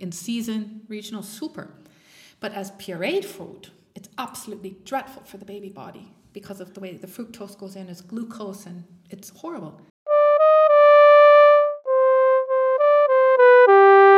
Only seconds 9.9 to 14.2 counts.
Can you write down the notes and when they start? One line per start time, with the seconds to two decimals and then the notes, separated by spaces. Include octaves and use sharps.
10.09 D5
10.39 D#5
10.69 D5
11.88 C5
12.49 C5
12.79 D5
13.08 C5
13.38 B4
13.68 G4